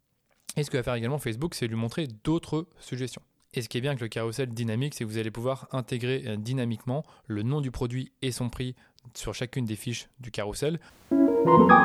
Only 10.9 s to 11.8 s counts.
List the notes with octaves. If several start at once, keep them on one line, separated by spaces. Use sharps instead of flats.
C#4 E4
A#4
E3 F4 B4 A#5 C6
F#3 A#3 C4 A4
G5 G#5 D6 D#6 G#6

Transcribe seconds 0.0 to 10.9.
Et ce que va faire également Facebook, c'est lui montrer d'autres suggestions. Et ce qui est bien avec le carrousel dynamique, c'est que vous allez pouvoir intégrer euh, dynamiquement le nom du produit et son prix sur chacune des fiches du carrousel.